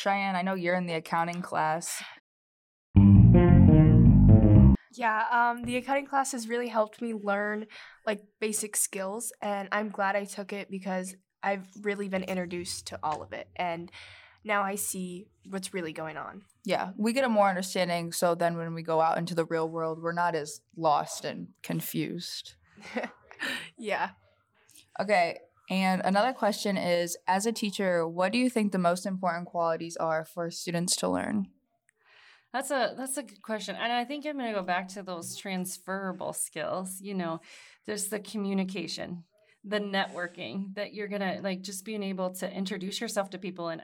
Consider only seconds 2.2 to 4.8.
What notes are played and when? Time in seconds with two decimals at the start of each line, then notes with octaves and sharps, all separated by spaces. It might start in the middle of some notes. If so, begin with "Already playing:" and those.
2.96 G2
3.15 A#1
3.34 F3
3.48 F#1
3.68 D#3
3.86 A#1
4.05 G1
4.29 A2
4.43 G#2
4.55 C2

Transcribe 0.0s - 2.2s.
Cheyenne, I know you're in the accounting class.